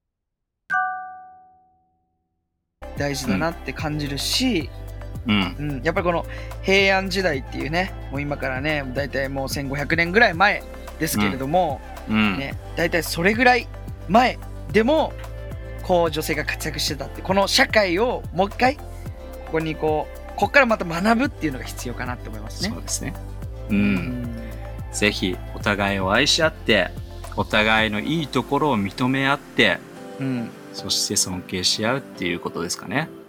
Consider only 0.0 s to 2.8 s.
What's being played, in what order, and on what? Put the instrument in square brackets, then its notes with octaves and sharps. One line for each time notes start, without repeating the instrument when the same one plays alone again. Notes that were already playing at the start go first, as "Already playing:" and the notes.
[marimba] F#5 D6 F#6 G6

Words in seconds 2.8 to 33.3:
大事だなって感じるし、うん。うん。やっぱりこの 平安時代っていうねもう今からね大体もう1500年ぐらい前 ですけれども、うん。ね、大体それぐらい前でもこう女性が活躍してたってこの社会をもう一回ここにこうここからまた学ぶっていうのが必要かなって思いますねそう。ですね。うんぜひお互いを愛し合ってお互いのいいところを認め合ってうんそして尊敬し合うっていうことですかね。